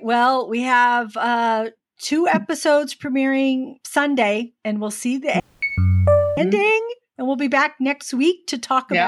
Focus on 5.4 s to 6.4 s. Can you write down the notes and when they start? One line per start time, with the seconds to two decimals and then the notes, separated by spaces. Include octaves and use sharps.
5.62 C#7
5.78 F#2
6.07 D5